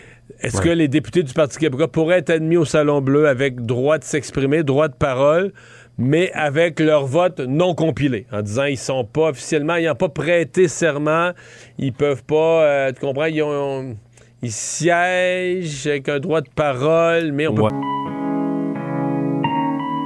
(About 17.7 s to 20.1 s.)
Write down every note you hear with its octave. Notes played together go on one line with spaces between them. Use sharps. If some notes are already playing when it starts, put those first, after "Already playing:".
Already playing: C#3 G#3 C#4
B5
E3 G#3 C#4
C#3 E3 G#3 C#4
D#3 A#3 C#4 A#5
B5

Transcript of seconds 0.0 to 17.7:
Est-ce que les députés du Parti québécois pourraient être admis au Salon Bleu avec droit de s'exprimer, droit de parole, mais avec leur vote non compilé, en disant ils sont pas officiellement, ils n'ont pas prêté serment, ils peuvent pas, euh, tu comprends, ils ont... Ils siègent avec un droit de parole, mais on peut Ouais.